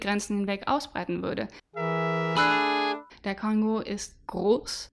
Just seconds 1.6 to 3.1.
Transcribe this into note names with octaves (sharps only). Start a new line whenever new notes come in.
E3 G#4 A#4 E5
A3 D4 G#4 B5 E6 F#6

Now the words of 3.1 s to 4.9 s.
Der Kongo ist groß.